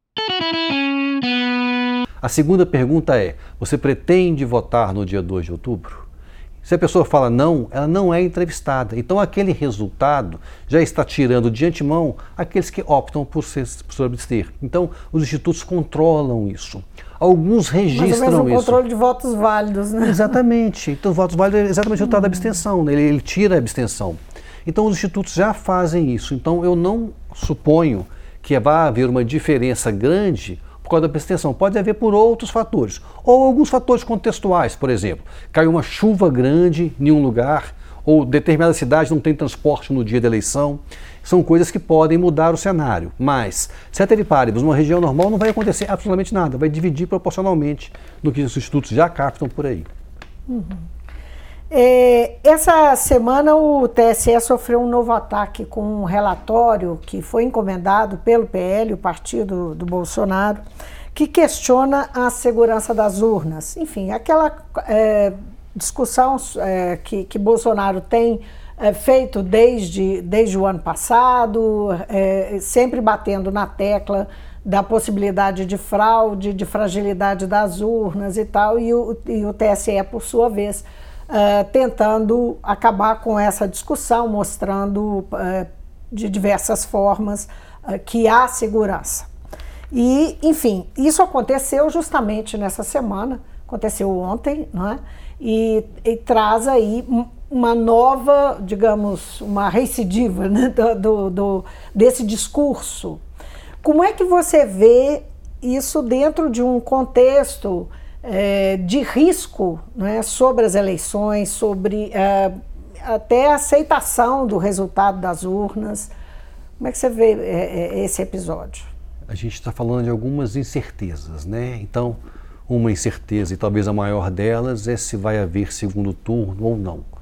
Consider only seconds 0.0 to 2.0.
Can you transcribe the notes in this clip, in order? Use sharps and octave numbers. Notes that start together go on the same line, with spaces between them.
A4
F#4
E4
E4
C#4
B3